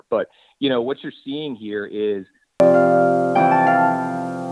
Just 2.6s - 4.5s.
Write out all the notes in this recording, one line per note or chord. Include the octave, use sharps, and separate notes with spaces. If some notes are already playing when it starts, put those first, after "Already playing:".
Already playing: F2 C3 F3 D5
F5
F2 E3 G5
A5
F5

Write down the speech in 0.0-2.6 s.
But you know what you're seeing here is